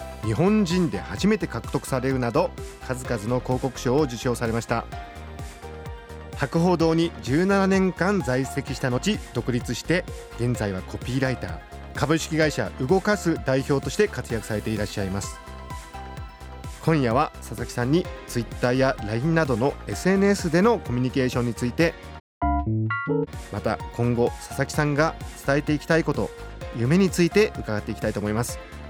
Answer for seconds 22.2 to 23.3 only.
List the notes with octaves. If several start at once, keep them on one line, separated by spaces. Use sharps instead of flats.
C#2 D4 F5 B5
A2
C#6 F6 B6
D#3 C#4 A4 A#4